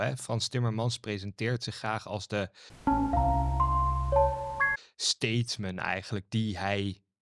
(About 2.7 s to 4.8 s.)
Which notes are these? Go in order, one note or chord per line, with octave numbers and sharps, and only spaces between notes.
A1 C#4 A5
C2 C3 F5 A#5
C6
C#5 A5
C#6 G#6 C7